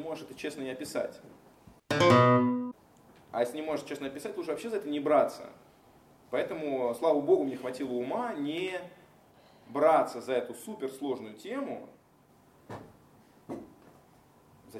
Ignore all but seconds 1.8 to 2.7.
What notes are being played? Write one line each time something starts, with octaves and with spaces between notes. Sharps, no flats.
D3
F3
B2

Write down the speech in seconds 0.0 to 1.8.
можешь это честно не описать.